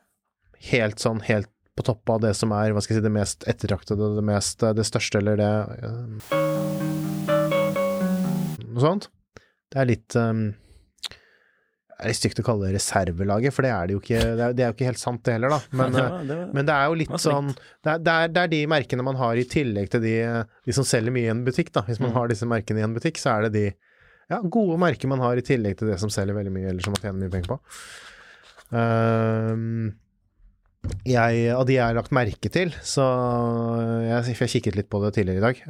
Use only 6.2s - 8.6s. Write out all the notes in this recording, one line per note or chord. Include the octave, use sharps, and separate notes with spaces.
D#3 C#5
G2
D#3
G2
D#3 D5
G2 C#5
G2 C#5
F#3
D#2